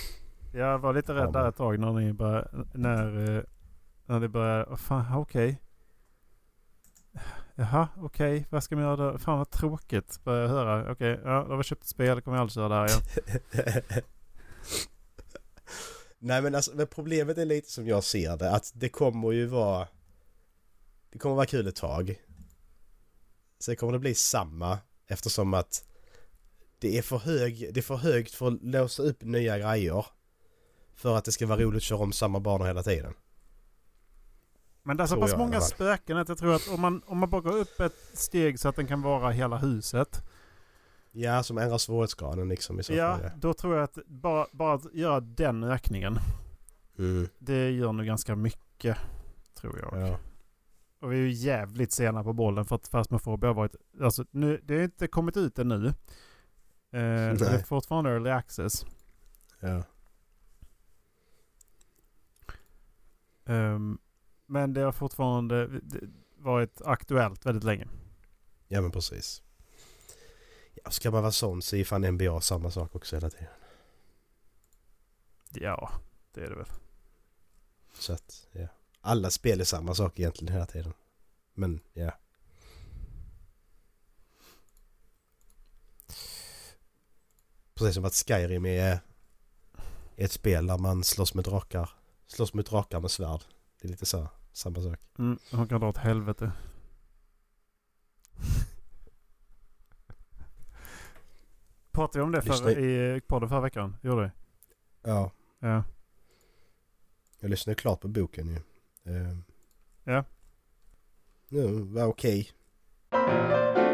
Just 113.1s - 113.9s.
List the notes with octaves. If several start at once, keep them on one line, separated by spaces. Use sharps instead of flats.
A#3 C4 C5 B5 E6
A1 A#2
C5 D5
A3 C4 D4 F4 F#4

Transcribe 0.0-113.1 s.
Jag var lite Ja, rädd där ett tag när ni började... När, eh, när det började... Oh, fan, okej. Jaha, okej. Vad ska man göra då? Fan vad tråkigt. börjar jag höra. Okej, ja, då har vi köpt ett spel. kommer jag aldrig köra det här igen. Nej men alltså men problemet är lite som jag ser det att det kommer ju vara... Det kommer vara kul ett tag. Sen kommer det bli samma eftersom att det är för, hög, det är för högt för att låsa upp nya grejer. För att det ska vara roligt att köra om samma banor hela tiden. Men det är så pass många spöken att jag tror att om man, om man bara går upp ett steg så att den kan vara hela huset. Ja, som ändrar svårighetsgraden liksom i så Ja, fall. då tror jag att bara, bara att göra den ökningen. Mm, Det gör nog ganska mycket. Tror jag. ja. Och vi är ju jävligt sena på bollen för att Phasmophobia har varit... Alltså nu, det har inte kommit ut ännu. Eh, det är fortfarande early access. ja. Ehm, men det har fortfarande varit aktuellt väldigt länge. Ja men precis. Ja, ska man vara sån så är fan NBA samma sak också hela tiden. Ja, det är det väl. Så att, ja. Alla spel är samma sak egentligen hela tiden. Men, ja. Precis som att Skyrim är ett spel där man slåss med drakar. Slåss mot drakar med svärd. Det är lite så, samma sak. Mm, han kan dra åt helvete. Pratade vi om det för, i podden förra veckan? Gjorde vi? Ja, Ja. jag lyssnade klart på boken ju. Uh, Ja. Nu var okej.